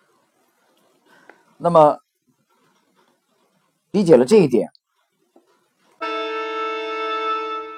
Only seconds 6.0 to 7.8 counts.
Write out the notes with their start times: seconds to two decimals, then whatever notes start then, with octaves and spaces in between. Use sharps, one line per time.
6.01 D#4 E4 A4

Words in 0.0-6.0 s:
那么理解了这一点，